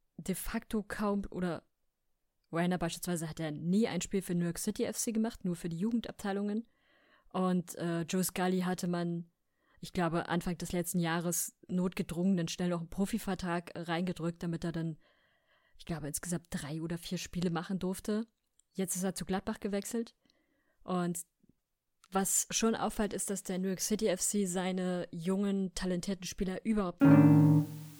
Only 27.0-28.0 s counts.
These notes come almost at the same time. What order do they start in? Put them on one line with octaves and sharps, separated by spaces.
C#4 D#3 A2 D4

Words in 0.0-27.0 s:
de facto kaum oder Rainer beispielsweise hat ja nie ein Spiel für New York City FC gemacht, nur für die Jugendabteilungen. Und äh, Joe Scully hatte man, ich glaube, Anfang des letzten Jahres notgedrungen dann schnell noch einen Profivertrag reingedrückt, damit er dann, ich glaube, insgesamt drei oder vier Spiele machen durfte. Jetzt ist er zu Gladbach gewechselt. Und was schon auffällt, ist, dass der New York City FC seine jungen, talentierten Spieler überhaupt